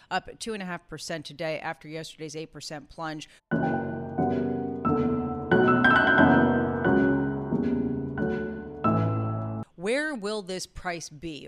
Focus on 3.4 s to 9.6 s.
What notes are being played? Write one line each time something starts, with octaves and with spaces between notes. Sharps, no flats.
F#1 F#2 E3 F#6
G5
G5
F#2 C#3 G3 B3 F#5
F#1 E2 D3 E6
B1 B2 F#3 A3 F#6
E6
G6
E6
F#6
G6
F#1 F#2 E3 B3 G6
C#2 C#3 F#3 F#6
F#1 E2 C#3 G3
D2 D3 F#3 F#6
A1 A2 E3 E6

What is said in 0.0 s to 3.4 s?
up 2.5% today after yesterday's 8% plunge.